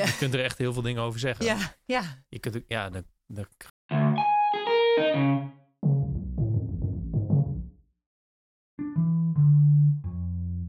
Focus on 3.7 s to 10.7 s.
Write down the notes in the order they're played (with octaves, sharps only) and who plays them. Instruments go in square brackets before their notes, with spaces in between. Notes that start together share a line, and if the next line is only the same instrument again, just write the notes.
[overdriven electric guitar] D2
G#5
G#4
A#4
D#4
C#3
[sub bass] C#3
A#1
B1
A2
F2
A1
F2
A1
G#2
C#3
A#1
[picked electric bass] D4
E3
D3
F2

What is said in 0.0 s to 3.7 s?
Je kunt er echt heel veel dingen over zeggen. Ja, ja, Je kunt, ja, er, er